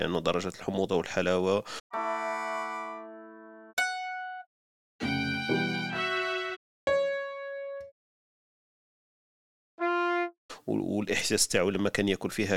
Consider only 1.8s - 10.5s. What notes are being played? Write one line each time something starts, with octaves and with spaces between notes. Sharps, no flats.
A3 E4 F#5 B5 D6
F#5
F1 C#3 F#5 G5
B2 E3 G3
F#4 E5 G6
C#5
F4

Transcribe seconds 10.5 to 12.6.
وال- والإحساس تاعو لما كان يأكل فيها